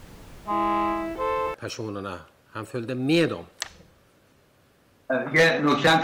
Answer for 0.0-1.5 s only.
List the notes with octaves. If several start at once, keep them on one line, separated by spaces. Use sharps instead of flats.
G#3 E4
A4 C5